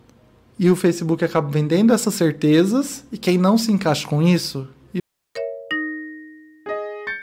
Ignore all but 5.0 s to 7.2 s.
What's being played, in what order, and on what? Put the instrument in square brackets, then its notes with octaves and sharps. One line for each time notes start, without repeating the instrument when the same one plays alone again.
[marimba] A#4 C#5 E5
[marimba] D#4 [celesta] A#6
[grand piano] G#4 D#5
G6 A6 C#7